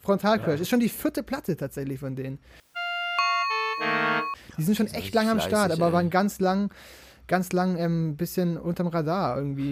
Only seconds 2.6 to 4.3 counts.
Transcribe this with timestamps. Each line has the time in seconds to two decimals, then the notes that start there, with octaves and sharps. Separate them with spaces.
2.75 F5
3.19 C#6
3.49 A4
3.80 D#3 A3 A#3